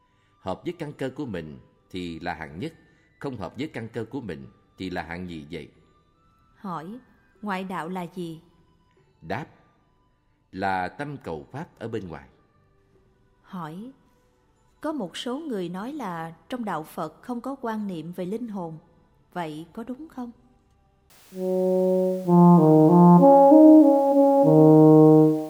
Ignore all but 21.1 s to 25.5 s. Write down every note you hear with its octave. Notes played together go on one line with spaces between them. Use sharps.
F#3
F3
D#3
F3
C#4
D#4
C#4
C#4
D#3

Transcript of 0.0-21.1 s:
Hợp với căn cơ của mình thì là hạng nhất, không hợp với căn cơ của mình thì là hạng nhì vậy. Hỏi, ngoại đạo là gì? Đáp Là tâm cầu Pháp ở bên ngoài. Hỏi, có một số người nói là trong đạo Phật không có quan niệm về linh hồn, vậy có đúng không?